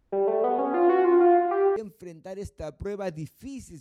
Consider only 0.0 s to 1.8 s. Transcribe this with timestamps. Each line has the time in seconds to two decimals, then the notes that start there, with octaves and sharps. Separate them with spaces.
0.12 G3
0.28 A3
0.44 B3
0.59 C#4
0.74 F4
0.89 F#4
1.05 F4
1.20 F4
1.51 G4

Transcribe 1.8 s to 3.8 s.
a enfrentar esta prueba difícil,